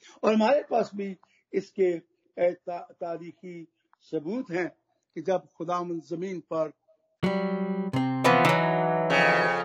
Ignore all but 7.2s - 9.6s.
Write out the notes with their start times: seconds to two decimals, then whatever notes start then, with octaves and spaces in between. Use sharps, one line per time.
7.24 F#3 G3
7.93 C3 C4
8.24 E3 F3 B3
8.45 E3 F#3 D#4
9.10 F2 C#3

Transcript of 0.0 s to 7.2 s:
और हमारे पास भी इसके तारीखी सबूत हैं कि जब खुदा ज़मीन पर